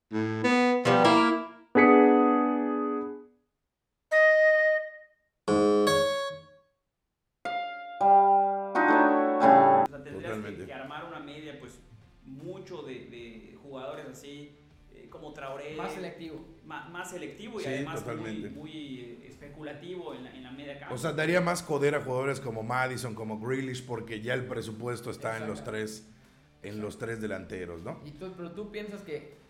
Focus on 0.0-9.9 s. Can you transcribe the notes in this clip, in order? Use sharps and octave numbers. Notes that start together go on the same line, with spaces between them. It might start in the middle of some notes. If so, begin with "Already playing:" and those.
A2
B3
F3 G3 B3
A#3 E4 A#4
B3 D4 G#4 B6 C#7
D#5
G#2
C#5
F5
G3
D4 D#4 F4 F#4
A3 E4 C#5
A2 C#3 G3 A3